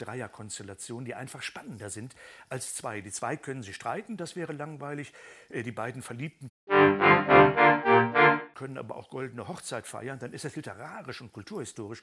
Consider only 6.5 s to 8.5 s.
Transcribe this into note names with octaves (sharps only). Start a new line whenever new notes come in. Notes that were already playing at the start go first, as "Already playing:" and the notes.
G2 D3 G3
G2 D3 F3 C4 F4
D2 C3 G3 D4 F4
D3 A#3 F4
A#2 A#3 G4
D3 A#3 F4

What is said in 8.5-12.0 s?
können aber auch goldene Hochzeit feiern. Dann ist das literarisch und kulturhistorisch